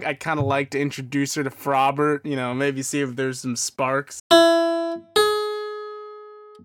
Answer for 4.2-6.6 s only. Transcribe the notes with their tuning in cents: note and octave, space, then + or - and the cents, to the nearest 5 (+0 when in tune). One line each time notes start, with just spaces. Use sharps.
E4 +25
G#4 +25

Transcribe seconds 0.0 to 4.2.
I'd kind of like to introduce her to Frobert. You know, maybe see if there's some sparks.